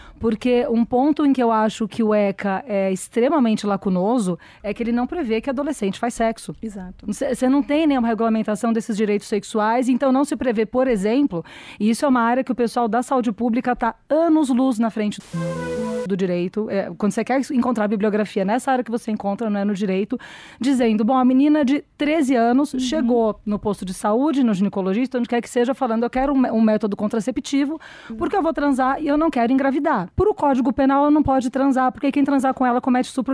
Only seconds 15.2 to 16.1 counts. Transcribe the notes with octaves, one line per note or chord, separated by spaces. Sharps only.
E2 C5
E2 B4
A3 B4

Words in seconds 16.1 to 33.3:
do direito. É, quando você quer encontrar bibliografia nessa área que você encontra, não é no direito, dizendo: bom, a menina de 13 anos uhum. chegou no posto de saúde, no ginecologista, onde quer que seja, falando: eu quero um, um método contraceptivo, uhum. porque eu vou transar e eu não quero engravidar. Por o Código Penal, ela não pode transar, porque quem transar com ela comete estupro